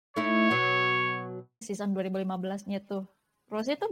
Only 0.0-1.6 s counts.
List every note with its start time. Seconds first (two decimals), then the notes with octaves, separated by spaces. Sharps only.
0.16 A3 D#4 E4 C#5
0.50 B2 F#3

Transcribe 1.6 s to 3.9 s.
season 2015-nya tuh. Rossi tuh